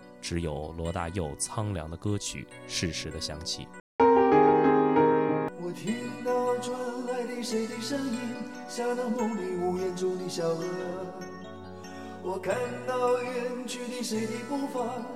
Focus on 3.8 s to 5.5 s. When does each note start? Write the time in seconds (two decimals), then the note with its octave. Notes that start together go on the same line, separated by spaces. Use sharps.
4.00 C4 A#4
4.16 G4
4.32 D#3 G#4
4.48 A#4
4.64 C4 G#4
4.96 D#3 A#4
5.29 D#3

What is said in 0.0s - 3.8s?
只有罗大佑苍凉的歌曲适时的响起。